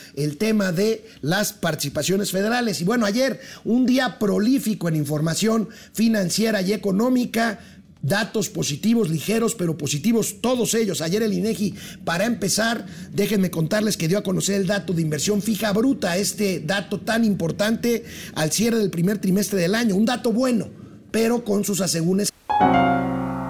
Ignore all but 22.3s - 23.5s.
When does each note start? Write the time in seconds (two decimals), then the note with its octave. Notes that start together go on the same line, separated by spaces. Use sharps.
22.50 G#5
22.60 C2 C3 F#3 C4 F#5
22.74 F5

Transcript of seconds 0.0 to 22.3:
el tema de las participaciones federales. Y bueno, ayer un día prolífico en información financiera y económica datos positivos, ligeros, pero positivos, todos ellos. Ayer el INEGI, para empezar, déjenme contarles que dio a conocer el dato de inversión fija bruta, este dato tan importante al cierre del primer trimestre del año, un dato bueno, pero con sus asegúnes